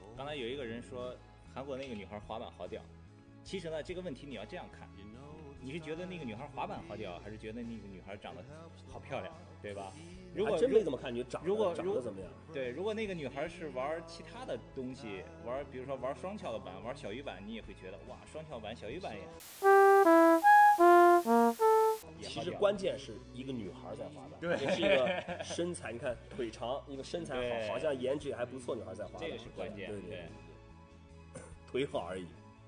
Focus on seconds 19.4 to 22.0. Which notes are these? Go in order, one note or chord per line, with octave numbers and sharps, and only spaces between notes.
G4
E4
G#5
F4
A#3
A4